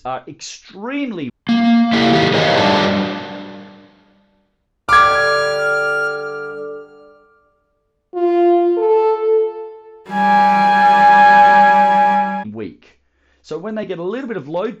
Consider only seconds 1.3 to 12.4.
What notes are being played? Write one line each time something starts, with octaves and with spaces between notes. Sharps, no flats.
A#3
A#3 E4 G4 A4 F5
D#3 G4 G#4
G#4 A#4 C5 C#5 D#5 F5
G3 D4 F#4 A#4 D5 A5
D3 G3 D6 F6 G#6
F4
A4
G3 G#5